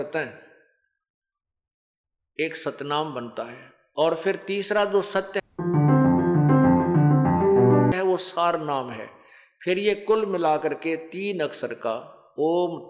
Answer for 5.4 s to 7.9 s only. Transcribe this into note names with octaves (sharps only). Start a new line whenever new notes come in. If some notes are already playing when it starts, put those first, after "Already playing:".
F3
D3
C4
F2
F3
D3
C4
F2
F3
D3
C4
F2
G3
B2
D4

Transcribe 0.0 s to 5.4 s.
तय। एक सतनाम बनता है, और फिर तीसरा जो सत्य